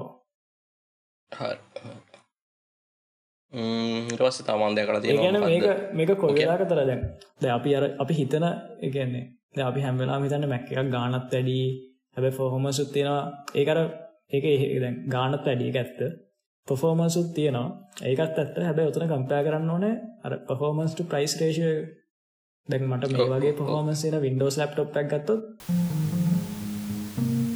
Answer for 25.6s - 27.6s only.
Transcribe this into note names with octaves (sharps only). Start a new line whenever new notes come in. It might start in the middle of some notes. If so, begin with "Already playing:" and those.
F3
G#1
D#3
G#2
F3
F3
G#1 G#3
G#2
G#2
C3 A#3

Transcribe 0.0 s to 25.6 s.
ඔව්. දැකලා ඒ කියන්නේ තියෙනවා මේක කොයි වෙලාවකටද දැන්? දැන් අපි අර අපි හිතන ඒ කියන්නේ දැන් අපි හැම වෙලාවෙම හිතන්නේ එකක් ගාණත් වැඩි. හැබැයි performance උත් තියෙනවා. ඒක අර ඒක ඒ- දැන් ගාණත් වැඩි. ඒක ඇත්ත. උත් තියෙනවා. ඒකත් ඇත්ත. හැබැයි උතන compare කරන්න ඕනේ අර to price ratio දැන් මට මේ වගේ පොහොමසේන වින්ඩෝස් ලප්ටොප් එකක් ගත්තොත්